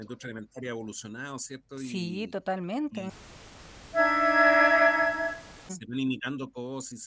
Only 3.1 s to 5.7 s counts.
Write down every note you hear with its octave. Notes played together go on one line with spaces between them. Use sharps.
D4 D#4 E5 G#6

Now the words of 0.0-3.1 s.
La industria alimentaria ha evolucionado, ¿cierto? Y, sí, totalmente.